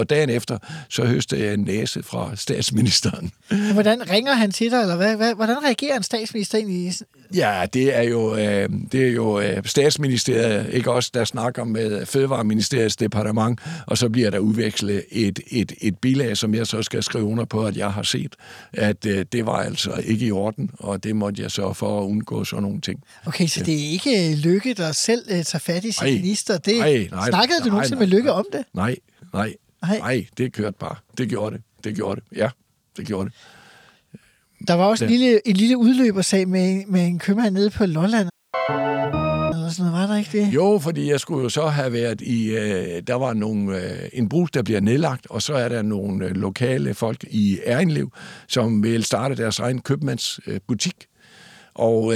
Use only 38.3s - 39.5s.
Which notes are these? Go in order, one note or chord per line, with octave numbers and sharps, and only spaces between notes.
C5 E5 F#5 C6 C#6
C#3 A4 E5 F#5
D#2 D#4 D#6